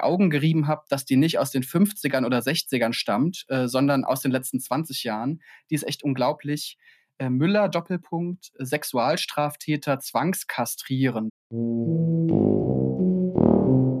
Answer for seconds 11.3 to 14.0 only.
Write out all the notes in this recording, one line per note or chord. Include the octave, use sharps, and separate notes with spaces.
A#2
E3
G#1
C2
F#3
D#1
C3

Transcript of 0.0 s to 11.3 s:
Augen gerieben habe, dass die nicht aus den 50ern oder 60ern stammt, äh, sondern aus den letzten 20 Jahren. Die ist echt unglaublich. Äh, Müller Doppelpunkt Sexualstraftäter zwangskastrieren.